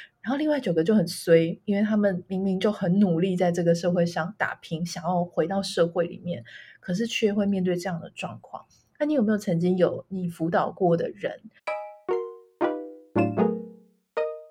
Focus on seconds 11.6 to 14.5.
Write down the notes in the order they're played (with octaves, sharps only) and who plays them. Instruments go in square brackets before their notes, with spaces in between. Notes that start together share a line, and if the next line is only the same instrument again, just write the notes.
[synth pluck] D#5 G#5 B5 E6 B6 D7
F#4 A#4 C6
D#4 F4 G4 B4
A2 F#3 D4 F4 E7
F#3 A3 B3 G#4 A#4
A#4 D#5 D#6